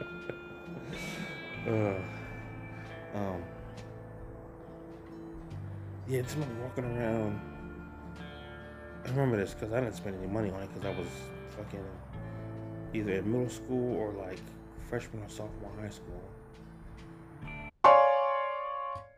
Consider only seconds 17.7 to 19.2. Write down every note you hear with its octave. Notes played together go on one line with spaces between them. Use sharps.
C#5 D5 F5 G#5 C6 C#6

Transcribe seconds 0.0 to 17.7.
uh, um, yeah, somebody walking around I remember this because I didn't spend any money on it because I was fucking either in middle school or like freshman or sophomore high school.